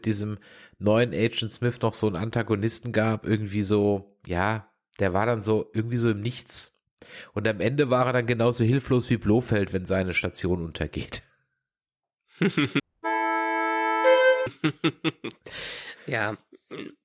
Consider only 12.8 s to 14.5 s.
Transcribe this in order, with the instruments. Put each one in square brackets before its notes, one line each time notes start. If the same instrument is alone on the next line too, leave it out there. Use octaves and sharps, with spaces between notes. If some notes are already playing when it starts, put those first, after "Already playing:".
[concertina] E4 A4
[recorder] C5